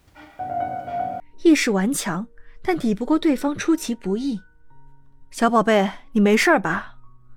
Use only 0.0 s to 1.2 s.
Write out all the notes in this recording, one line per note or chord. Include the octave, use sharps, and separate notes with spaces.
F#5
F5
F#5
F5
F#5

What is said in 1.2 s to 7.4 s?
意识顽强，但抵不过对方出其不意。小宝贝，你没事吧？